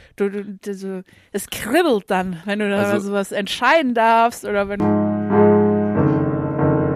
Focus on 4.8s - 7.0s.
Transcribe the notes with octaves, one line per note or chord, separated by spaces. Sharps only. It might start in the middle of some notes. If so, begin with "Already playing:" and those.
Already playing: G#2 F3 G#3 D#4
G#2 F3 G#3 D#4
F#1 F2 D#3
F#1 F2 D#3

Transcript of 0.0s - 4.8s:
Du, du, du, es kribbelt dann, wenn du da Also- sowas entscheiden darfst oder wenn